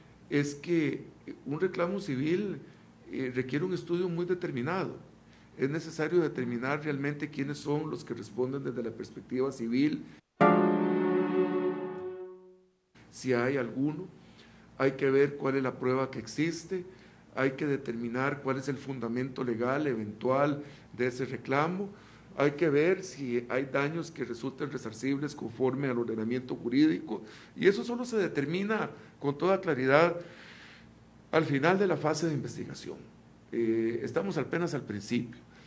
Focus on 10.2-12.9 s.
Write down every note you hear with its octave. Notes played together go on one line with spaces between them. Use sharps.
D2 F3 F#3 G#3 F#4 D5 F5 F#5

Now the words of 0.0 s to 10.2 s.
es que un reclamo civil eh, requiere un estudio muy determinado. Es necesario determinar realmente quiénes son los que responden desde la perspectiva civil,